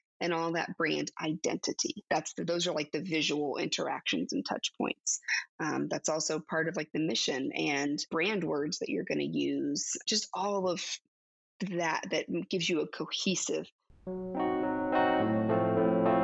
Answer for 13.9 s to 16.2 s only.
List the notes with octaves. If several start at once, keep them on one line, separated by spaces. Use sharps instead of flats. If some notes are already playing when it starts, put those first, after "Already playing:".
F#3
C4 D#4 F#4
F#3
C4 D#4 F#4
A2
F3 A3 C4
A2
F3 A3 C4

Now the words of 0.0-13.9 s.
and all that brand identity. That's the, those are like the visual interactions and touch points. Um, that's also part of like the mission and brand words that you're going to use. Just all of that that gives you a cohesive